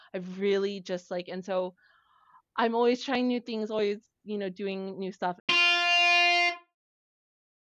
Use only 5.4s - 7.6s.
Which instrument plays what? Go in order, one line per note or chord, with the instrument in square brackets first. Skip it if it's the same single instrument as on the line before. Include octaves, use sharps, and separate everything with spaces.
[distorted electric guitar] F4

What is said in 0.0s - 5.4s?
I've really just like and so I'm always trying new things, always, you know, doing new stuff.